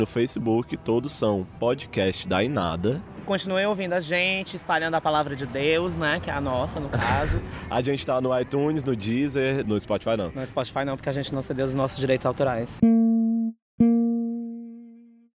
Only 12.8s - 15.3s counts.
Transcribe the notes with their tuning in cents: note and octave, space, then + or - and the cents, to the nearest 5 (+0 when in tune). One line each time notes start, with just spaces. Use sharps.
A#3 -45
A#3 +0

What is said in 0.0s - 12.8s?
no Facebook. Todos são podcast da Inada. Continuem ouvindo a gente, espalhando a palavra de Deus, né? Que é a nossa, no caso. A gente tá no iTunes, no Deezer, no Spotify não. no Spotify não, porque a gente não cedeu os nossos direitos autorais.